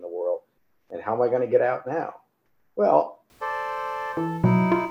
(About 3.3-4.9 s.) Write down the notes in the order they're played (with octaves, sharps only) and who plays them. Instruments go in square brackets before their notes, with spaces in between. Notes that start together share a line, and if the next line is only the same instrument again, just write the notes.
[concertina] A4 C5 D5
[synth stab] E3 [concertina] A4
[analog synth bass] B2 [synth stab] F#3 [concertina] D#4 E4
[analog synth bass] F4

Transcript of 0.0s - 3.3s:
the world. And how am I going to get out now? Well,